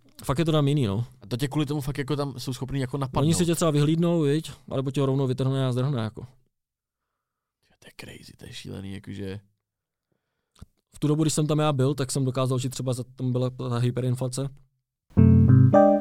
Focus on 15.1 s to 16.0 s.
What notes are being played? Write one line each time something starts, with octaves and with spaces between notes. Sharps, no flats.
F#2 C3 A3
G#2 C3
G#3 D4 D5 D#5 G5